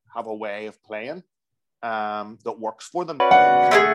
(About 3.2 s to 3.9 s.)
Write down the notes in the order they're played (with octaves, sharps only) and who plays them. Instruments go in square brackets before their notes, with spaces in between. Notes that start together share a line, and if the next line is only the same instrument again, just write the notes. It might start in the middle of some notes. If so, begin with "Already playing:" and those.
Already playing: [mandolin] C#4 F#4 B4 D5
[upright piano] F#5
[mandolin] A3 D4 G#4